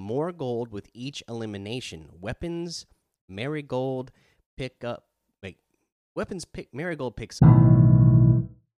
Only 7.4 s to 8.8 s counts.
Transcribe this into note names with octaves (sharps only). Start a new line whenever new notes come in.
B1 A2 D#3 E3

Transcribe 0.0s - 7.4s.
more gold with each elimination. Weapons, marigold pick up. Wait, weapons pick marigold picks